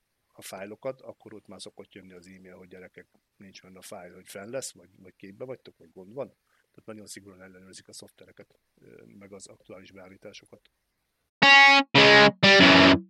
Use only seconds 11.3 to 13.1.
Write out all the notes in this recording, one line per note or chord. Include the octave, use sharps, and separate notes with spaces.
C#4
C#3 G#3
G3
F#2 E3